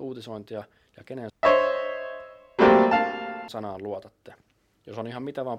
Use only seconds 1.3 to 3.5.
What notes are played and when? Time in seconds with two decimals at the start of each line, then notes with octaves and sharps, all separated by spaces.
1.43 C5 C#5 D#5 E5
2.59 F#3 G3 A3 A#3 C4 G4
2.91 F5 A5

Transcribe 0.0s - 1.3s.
uutisointia ja kenen